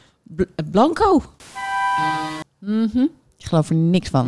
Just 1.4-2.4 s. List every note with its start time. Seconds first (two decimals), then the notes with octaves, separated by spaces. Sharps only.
1.57 G5 B5
1.98 D#3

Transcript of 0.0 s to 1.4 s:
bl- blanco.